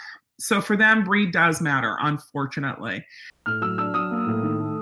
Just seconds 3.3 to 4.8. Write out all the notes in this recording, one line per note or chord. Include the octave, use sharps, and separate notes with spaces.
A2 F6
F#3 E6
D4 E6
F#3 D#6
A#3
A2
D#3
A3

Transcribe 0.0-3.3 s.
so for them, breed does matter, unfortunately.